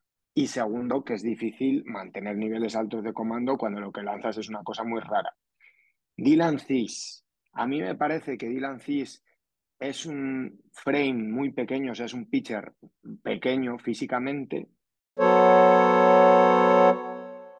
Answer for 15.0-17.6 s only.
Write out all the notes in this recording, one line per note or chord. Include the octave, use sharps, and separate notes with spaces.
F#3 B3 A4 C5 C#5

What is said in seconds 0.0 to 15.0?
Y segundo, que es difícil mantener niveles altos de comando cuando lo que lanzas es una cosa muy rara. Dylan Cis. A mí me parece que Dylan Cis es un frame muy pequeño, o sea, es un pitcher pequeño físicamente,